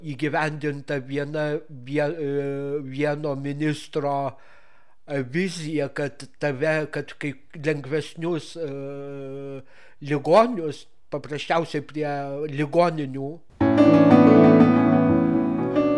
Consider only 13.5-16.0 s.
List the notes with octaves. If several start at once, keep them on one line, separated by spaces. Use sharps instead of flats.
A2 C#4
D4
E3
C#4
A2 B3
A3
E3
B3
A2 B3
C#4
E3
B3
A2
E3
B2 C#4
D4